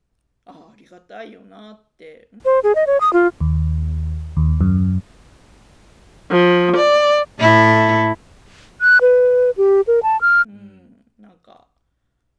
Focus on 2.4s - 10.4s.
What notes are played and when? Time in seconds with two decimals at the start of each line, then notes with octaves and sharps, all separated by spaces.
2.45 C5
2.64 G#4
2.75 D#5
2.87 C#5
3.01 D#6
3.13 F4
3.41 D#2
4.37 D#2
4.61 F#2
6.31 F3
6.76 D5
7.40 A2 E4 A4
8.81 F#6
9.01 B4
9.57 G4
9.87 A#4
10.03 A5
10.21 F6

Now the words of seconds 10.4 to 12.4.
ん。なんか、